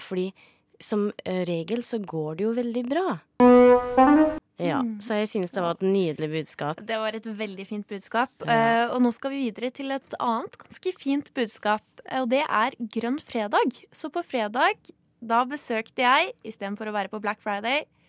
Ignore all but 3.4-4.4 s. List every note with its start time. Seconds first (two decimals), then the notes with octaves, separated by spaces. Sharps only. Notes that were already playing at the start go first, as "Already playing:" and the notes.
Already playing: B3
3.97 C4
4.07 D4
4.16 D#4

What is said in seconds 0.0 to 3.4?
fordi som eh, regel så går det jo veldig bra.